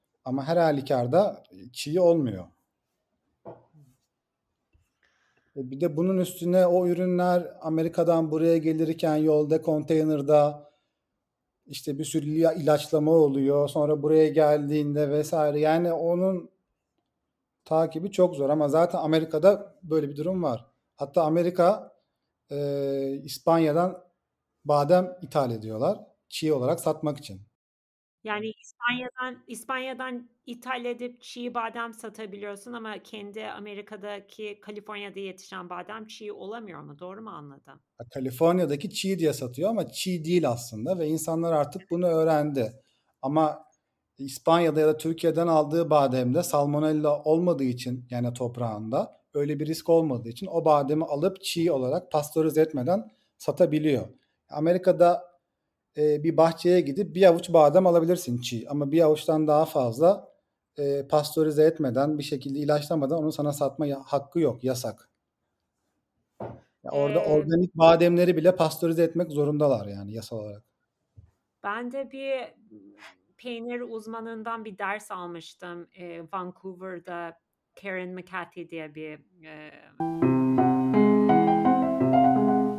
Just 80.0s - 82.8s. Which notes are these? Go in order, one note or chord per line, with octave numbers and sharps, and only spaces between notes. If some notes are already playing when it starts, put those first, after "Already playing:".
Already playing: E3 G5
C3
C3 F#5
G#3
E3 F#5
G5
C4 F#5
E5
C3 E5
F5
F#5
G#3
F#5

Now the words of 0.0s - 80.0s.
Ama her halükarda çiğ olmuyor. E, bir de bunun üstüne o ürünler Amerika'dan buraya gelirken yolda konteynerda işte bir sürü ilaçlama oluyor. Sonra buraya geldiğinde vesaire. Yani onun takibi çok zor ama zaten Amerika'da böyle bir durum var. Hatta Amerika e, İspanya'dan badem ithal ediyorlar. Çiğ olarak satmak için. Yani İspanya'dan İspanya'dan ithal edip çiğ badem satabiliyorsun ama kendi Amerika'daki Kaliforniya'da yetişen badem çiğ olamıyor mu? Doğru mu anladım? Kaliforniya'daki çiğ diye satıyor ama çiğ değil aslında ve insanlar artık bunu öğrendi. Ama İspanya'da ya da Türkiye'den aldığı bademde salmonella olmadığı için yani toprağında öyle bir risk olmadığı için o bademi alıp çiğ olarak pastörize etmeden satabiliyor. Amerika'da e, bir bahçeye gidip bir avuç badem alabilirsin çiğ ama bir avuçtan daha fazla e, pastörize etmeden bir şekilde ilaçlamadan onu sana satma hakkı yok yasak. Yani orada ee, organik bademleri bile pastörize etmek zorundalar yani yasal olarak. Ben de bir peynir uzmanından bir ders almıştım. E, Vancouver'da Karen McCarthy diye bir e,